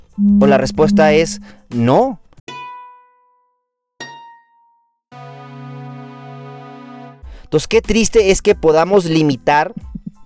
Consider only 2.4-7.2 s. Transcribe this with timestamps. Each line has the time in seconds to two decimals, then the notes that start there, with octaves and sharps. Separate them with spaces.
2.48 B4
4.00 A#5
5.12 C#3 B3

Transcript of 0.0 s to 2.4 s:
O la respuesta es no.